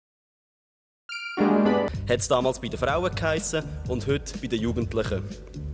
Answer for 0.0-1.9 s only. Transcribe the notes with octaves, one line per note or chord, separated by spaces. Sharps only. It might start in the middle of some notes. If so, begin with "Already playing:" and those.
F6 D7
G3 G#3 A#3 D4 F#4
G2 B3 D4 G#4 D5 B5